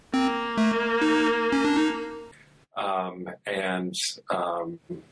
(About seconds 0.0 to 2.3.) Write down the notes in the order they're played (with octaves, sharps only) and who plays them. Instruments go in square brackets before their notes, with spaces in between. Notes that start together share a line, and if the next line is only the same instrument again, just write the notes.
[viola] A#3 [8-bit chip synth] C4
[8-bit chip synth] A3
D#4
C#4
D4
D#4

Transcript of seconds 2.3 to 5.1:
um, and um,